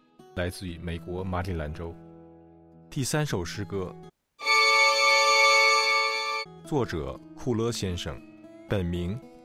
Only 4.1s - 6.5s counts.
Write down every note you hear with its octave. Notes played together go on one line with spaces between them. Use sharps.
A4 C#5 D6 C#7